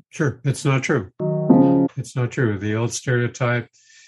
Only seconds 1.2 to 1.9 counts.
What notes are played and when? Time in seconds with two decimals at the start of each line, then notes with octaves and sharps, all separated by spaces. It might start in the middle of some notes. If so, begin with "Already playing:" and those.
Already playing: D#3 F#3
1.49 C#3 F3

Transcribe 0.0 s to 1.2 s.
Sure. It's not true.